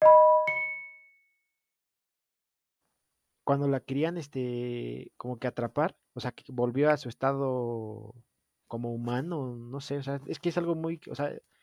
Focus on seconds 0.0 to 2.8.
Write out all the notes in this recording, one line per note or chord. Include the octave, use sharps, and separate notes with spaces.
D#5 B5
C#7